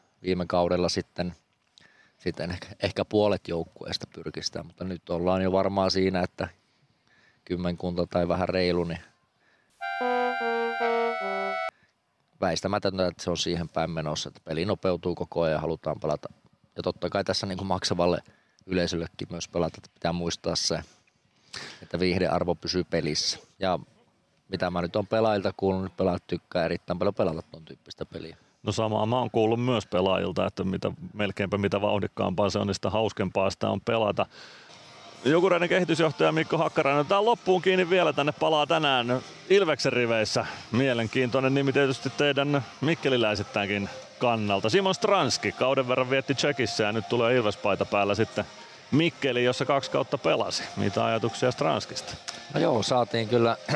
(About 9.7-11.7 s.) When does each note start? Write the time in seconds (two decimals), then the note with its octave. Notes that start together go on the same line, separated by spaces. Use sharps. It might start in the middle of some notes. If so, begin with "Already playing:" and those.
9.81 F5 G5
10.01 B3
10.41 A#3
10.81 A#3 E5 F#5
11.21 G3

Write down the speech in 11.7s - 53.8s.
väistämätöntä, että se on siihen päin menossa, että peli nopeutuu koko ajan ja halutaan pelata. Ja totta kai tässä niin kuin maksavalle yleisöllekin myös pelata, että pitää muistaa se, että viihdearvo pysyy pelissä. Ja mitä mä nyt on pelaajilta kuullut, niin pelaajat tykkää erittäin paljon pelata tuon tyyppistä peliä. No samaa mä oon kuullut myös pelaajilta, että mitä, melkeinpä mitä vauhdikkaampaa se on, niin sitä hauskempaa sitä on pelata. Jukureiden kehitysjohtaja Mikko Hakkarainen. Tämä loppuun kiinni vielä tänne palaa tänään Ilveksen riveissä. Mielenkiintoinen nimi tietysti teidän mikkeliläisittäänkin kannalta. Simon Stranski kauden verran vietti Tsekissä ja nyt tulee Ilvespaita päällä sitten Mikkeli, jossa kaksi kautta pelasi. Mitä ajatuksia Stranskista? No joo, saatiin kyllä